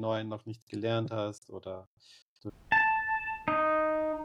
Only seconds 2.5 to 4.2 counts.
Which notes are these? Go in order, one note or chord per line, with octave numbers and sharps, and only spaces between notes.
A5
D#4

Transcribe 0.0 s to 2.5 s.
neuen noch nicht gelernt hast oder du